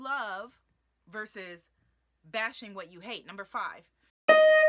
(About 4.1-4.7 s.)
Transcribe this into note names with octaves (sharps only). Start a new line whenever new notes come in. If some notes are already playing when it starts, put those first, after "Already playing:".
D#5